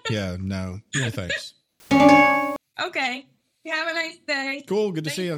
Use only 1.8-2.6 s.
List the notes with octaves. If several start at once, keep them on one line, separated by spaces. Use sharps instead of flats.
C#4
D4
C#5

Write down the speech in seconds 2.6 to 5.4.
Okay. You have a nice day. Cool, good to see you.